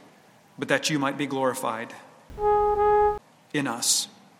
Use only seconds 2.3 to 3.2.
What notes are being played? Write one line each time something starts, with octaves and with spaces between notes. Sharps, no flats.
G#4
G#4